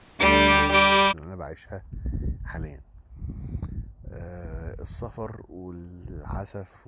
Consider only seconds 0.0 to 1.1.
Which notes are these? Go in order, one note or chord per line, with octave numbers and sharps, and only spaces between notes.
D2 D3 G3 G4
G3 G4